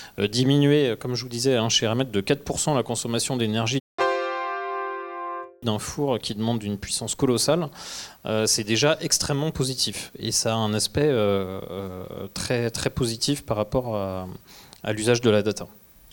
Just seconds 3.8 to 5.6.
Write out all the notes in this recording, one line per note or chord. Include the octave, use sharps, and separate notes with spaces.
F4 G4 C5 C6